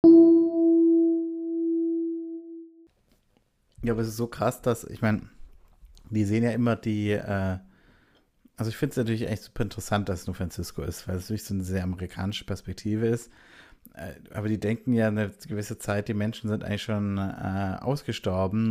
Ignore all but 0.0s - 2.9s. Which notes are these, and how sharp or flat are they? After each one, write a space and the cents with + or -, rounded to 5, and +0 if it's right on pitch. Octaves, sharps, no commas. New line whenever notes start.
E4 +10